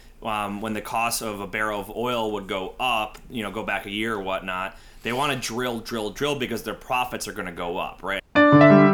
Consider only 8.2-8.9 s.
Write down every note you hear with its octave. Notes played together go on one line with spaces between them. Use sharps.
D4 D5
D3
E5
G3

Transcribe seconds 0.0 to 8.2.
um, when the cost of a barrel of oil would go up, you know, go back a year or whatnot, they want to drill, drill, drill because their profits are going to go up, right?